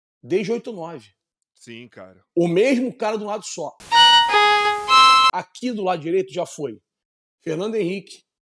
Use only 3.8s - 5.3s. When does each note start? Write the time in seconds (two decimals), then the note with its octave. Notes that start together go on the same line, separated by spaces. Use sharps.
3.92 A#5 F#6
4.30 G#4
4.89 C6 E6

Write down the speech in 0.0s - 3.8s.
desde 89. Sim, cara. O mesmo cara do lado só.